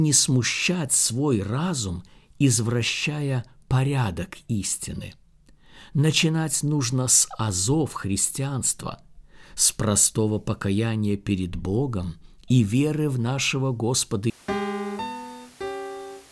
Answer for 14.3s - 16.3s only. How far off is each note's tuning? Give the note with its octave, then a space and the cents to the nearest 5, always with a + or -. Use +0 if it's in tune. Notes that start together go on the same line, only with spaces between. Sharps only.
G#3 -15 G4 +15
B3 +0 A5 +35
C#4 +0 G4 +0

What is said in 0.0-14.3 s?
не смущать свой разум– извращая порядок истины. Начинать нужно с азов христианства, с простого покаяния перед Богом и веры в нашего Господа